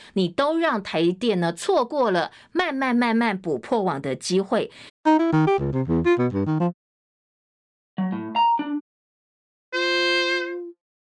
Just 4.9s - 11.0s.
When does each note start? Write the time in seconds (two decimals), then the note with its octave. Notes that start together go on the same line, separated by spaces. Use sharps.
5.06 D#4
5.19 E4
5.32 D#3
5.47 G4
5.59 C#2
5.72 C3
5.88 E2
6.05 F4
6.19 B2
6.33 G2
6.46 D#3
6.60 F3
7.98 F#3
8.12 A2
8.36 A#5
8.59 D4
9.73 F4 C5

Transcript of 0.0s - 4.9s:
你都让台电呢错过了慢慢慢慢补破网的机会。